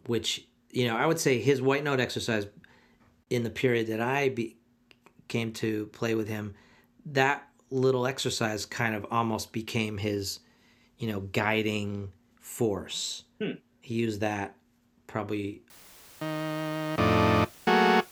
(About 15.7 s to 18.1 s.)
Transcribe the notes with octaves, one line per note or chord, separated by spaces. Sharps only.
D#3
F2 A2 D4 D#4
F#3 A3 A#3 F#4 G#4